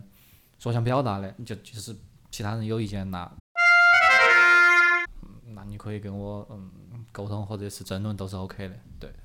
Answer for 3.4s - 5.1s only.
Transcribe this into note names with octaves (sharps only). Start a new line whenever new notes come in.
F5
F#5
E5
C5
A#4
F4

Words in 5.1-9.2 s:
嗯那你可以跟我嗯 沟通或者是争论都是 OK 的，对